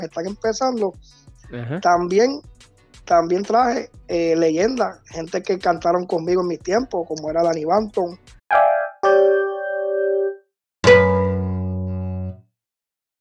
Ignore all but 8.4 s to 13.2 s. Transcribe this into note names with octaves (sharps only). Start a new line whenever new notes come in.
D5 E5 F5 G5 G#5
G4 C#5 D5 G6
F#2 B4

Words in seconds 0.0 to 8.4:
están empezando, también, también traje eh, leyendas, gente que cantaron conmigo en mis tiempos, como era Danny Banton,